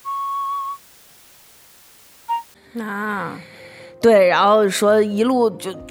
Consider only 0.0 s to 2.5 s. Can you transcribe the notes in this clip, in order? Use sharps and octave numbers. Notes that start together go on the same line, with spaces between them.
C#6
A#5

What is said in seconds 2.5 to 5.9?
那对，然后说一路就